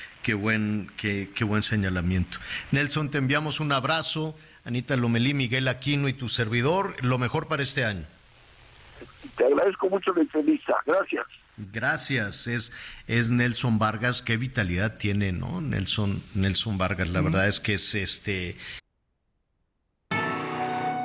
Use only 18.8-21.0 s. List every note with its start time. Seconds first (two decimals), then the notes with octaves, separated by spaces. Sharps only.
20.11 B2 D#3 A4
20.47 F#5